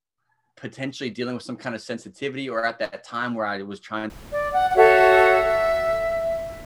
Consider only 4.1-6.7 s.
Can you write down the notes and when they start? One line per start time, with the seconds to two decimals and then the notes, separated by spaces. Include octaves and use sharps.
4.31 D5
4.53 F#5
4.69 F#5
4.75 F#4 A4 C#5 E5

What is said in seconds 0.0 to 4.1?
potentially dealing with some kind of sensitivity or at that time where i was trying